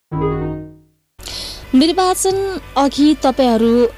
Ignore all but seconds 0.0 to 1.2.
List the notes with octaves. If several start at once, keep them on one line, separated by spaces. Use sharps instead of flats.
G#1 F#2 D#3 E4
G#4
F#4
D#4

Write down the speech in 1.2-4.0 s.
निर्वाचन अघि तपाईँहरू